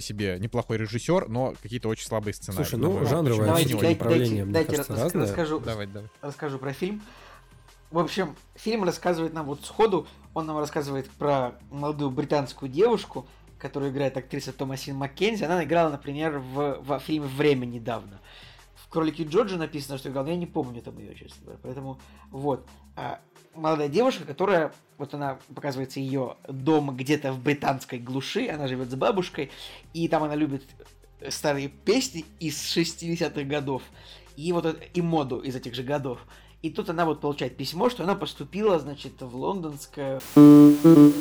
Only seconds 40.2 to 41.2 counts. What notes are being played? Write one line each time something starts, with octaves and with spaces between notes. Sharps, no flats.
D3
E3
D3